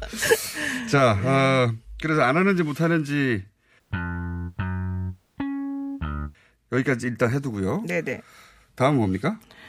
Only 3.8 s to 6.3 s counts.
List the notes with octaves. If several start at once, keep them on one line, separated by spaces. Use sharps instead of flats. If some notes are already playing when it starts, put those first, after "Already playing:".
F2
F#2
C#4
D2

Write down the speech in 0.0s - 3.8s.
자, 어, 그래서 안 하는지 못 하는지